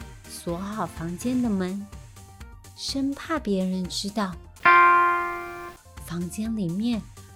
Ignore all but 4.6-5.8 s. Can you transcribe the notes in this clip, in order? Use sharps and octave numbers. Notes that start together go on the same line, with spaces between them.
F4 G4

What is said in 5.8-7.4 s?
房间里面